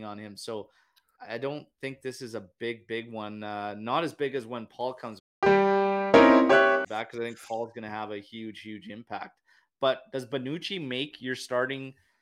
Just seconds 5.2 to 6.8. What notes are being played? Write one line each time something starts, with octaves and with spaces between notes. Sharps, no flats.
G3 G4
C4 C#4 D#4 E4 A#4 C#5
G4 C#5 E5 C#6 F#6